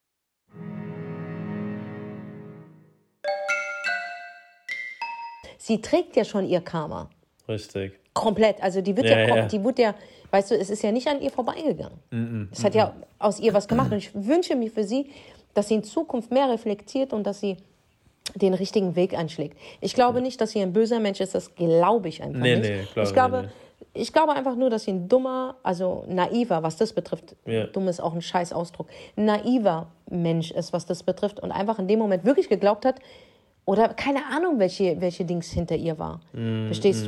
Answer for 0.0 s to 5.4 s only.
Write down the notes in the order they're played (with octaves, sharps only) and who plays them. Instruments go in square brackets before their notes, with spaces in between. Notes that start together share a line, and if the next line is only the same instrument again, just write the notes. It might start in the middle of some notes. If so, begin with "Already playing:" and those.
[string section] G#2 B2 D#3 E3 F#3 G#3
[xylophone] D5 G5
F6 C7 C#7 E7
F5 F#6 G6 B6 E7
B6 C7
A#5